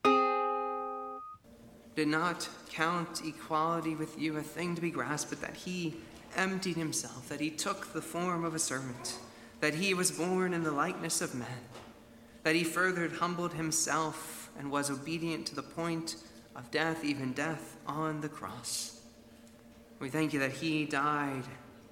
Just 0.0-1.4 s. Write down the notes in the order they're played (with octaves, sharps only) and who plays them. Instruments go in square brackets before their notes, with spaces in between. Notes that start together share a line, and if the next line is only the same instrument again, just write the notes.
[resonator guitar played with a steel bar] C4 G#4 [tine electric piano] D#6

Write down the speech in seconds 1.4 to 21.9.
did not count equality with you a thing to be grasped, but that he emptied himself, that he took the form of a servant, that he was born in the likeness of men, that he further humbled himself and was obedient to the point of death, even death on the cross. We thank you that he died